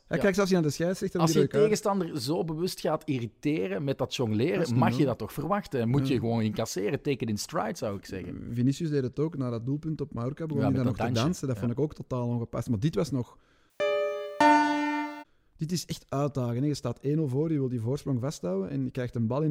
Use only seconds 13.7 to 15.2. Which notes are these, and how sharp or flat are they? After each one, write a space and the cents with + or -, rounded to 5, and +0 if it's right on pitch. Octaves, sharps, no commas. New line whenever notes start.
G#4 +0 D5 +0
D4 +5 F5 -20 A5 +45